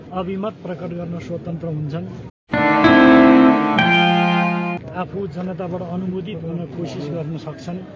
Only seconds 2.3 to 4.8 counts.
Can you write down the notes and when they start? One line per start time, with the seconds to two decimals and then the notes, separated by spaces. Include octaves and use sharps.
2.54 D3 D#3 A3 D4
2.84 C4 E4
3.79 F3 G#3 F4 G5